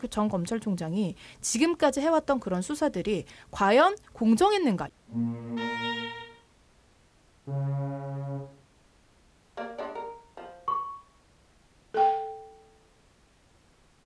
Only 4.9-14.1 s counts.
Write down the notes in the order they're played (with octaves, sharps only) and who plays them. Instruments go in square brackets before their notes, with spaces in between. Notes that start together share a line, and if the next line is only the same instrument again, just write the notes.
[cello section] A#2
[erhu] A#4
[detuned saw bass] C#3
[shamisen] A#3 D5
G#3 D4 D5
A#4
F3
[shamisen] B4 [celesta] C#6
[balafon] A4 G5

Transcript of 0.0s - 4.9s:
전 검찰총장이 지금까지 해왔던 그런 수사들이 과연 공정했는가